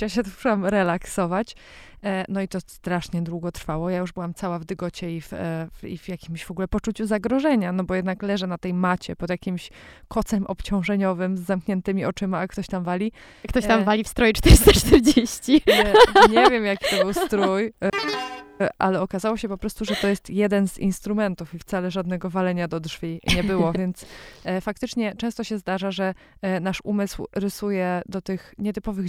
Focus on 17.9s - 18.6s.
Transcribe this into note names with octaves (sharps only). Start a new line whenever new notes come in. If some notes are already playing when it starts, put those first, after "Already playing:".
G4
A4
D4
G#4
B3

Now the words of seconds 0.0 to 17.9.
Ja się tu relaksować. E, no i to strasznie długo trwało. Ja już byłam cała w dygocie i w, e, w, i w jakimś w ogóle poczuciu zagrożenia, no bo jednak leżę na tej macie pod jakimś kocem obciążeniowym z zamkniętymi oczyma, a ktoś tam wali. Ktoś tam wali w stroju 440. Nie, nie wiem, jaki to był strój,